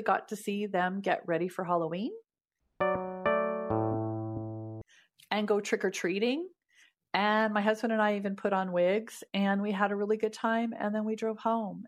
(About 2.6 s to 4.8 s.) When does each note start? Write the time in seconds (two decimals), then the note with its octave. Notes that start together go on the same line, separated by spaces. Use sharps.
2.80 F#3 D5
3.26 A3 D5
3.70 A2